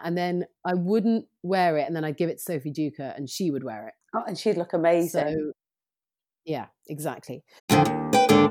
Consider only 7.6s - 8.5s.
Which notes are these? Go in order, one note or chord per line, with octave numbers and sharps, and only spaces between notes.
F2 A2 D3 D#3
D#2
B4 G5
D#2 G#2 D3 D4 A4